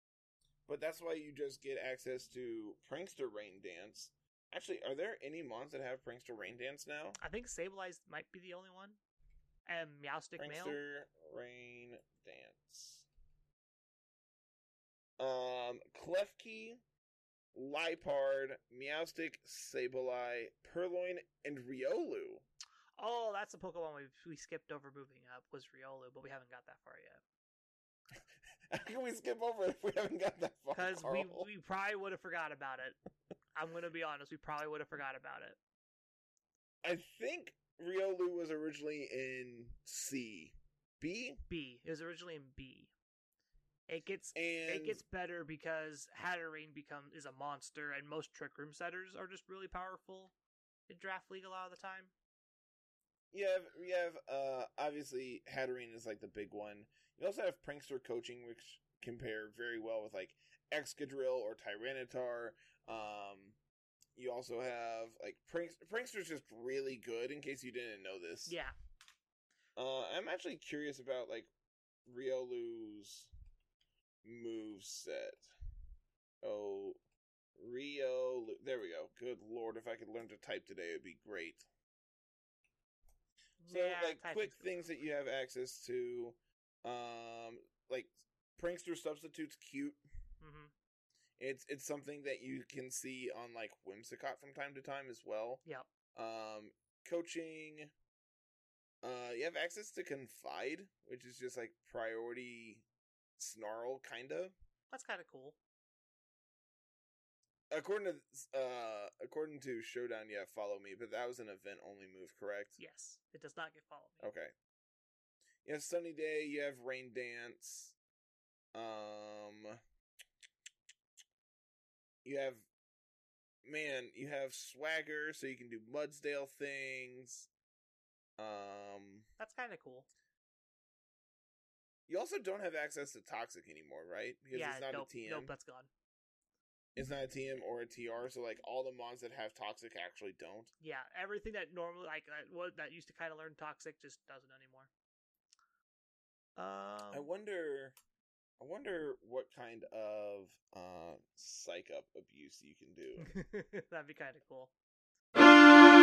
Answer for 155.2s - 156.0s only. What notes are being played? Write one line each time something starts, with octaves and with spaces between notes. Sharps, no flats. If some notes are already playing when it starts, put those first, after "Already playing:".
D4 F4